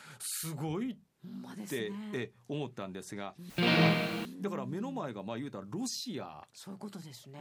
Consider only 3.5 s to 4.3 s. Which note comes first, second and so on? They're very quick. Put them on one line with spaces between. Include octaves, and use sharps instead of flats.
F3 A#3 D#4 E3 G#3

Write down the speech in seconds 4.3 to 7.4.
だから目の前がまあ言うたらロシアそういうことですね。